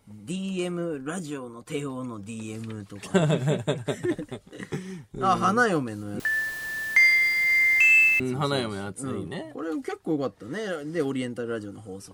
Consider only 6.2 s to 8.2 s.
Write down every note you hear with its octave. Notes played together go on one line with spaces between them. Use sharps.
A6
C7
E7